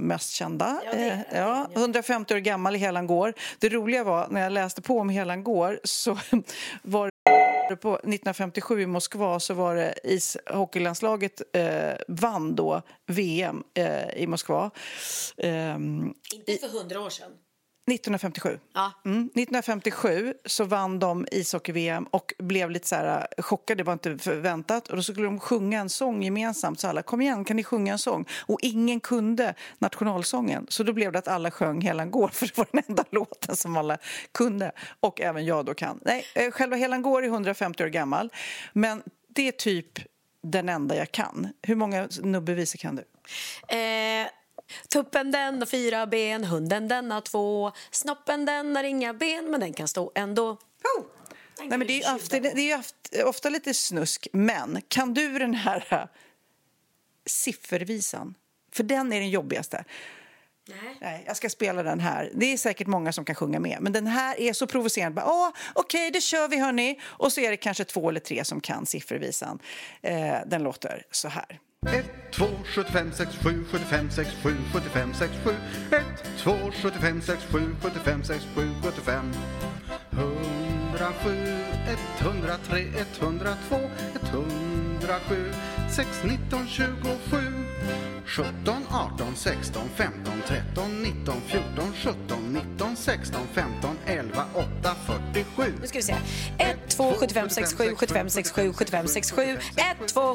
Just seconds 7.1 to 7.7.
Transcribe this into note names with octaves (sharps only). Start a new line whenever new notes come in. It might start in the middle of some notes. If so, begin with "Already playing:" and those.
F#5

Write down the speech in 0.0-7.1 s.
mest kända. Ja, det Eh, ja, 150 år gammal i Helan går. Det roliga var när jag läste på om Helan går så var